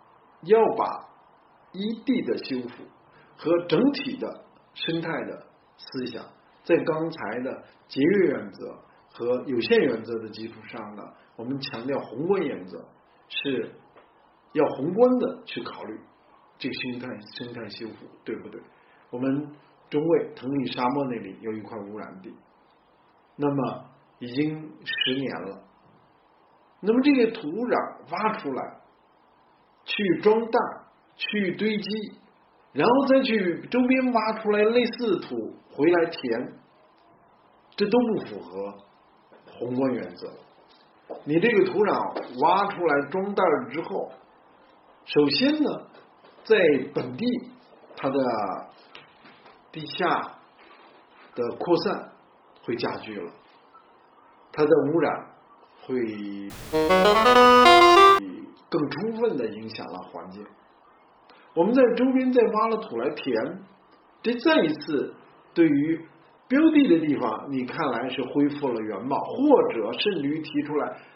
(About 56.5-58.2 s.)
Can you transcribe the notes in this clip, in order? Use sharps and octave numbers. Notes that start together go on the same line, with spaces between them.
D#3
F#3
G#3
A3
B3
B3
F4
F4
G4